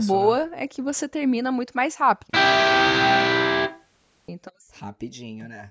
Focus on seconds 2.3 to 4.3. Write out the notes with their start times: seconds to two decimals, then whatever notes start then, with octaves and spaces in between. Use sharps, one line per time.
2.35 E4 G4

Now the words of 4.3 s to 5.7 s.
Então, assim, Rapidinho, né?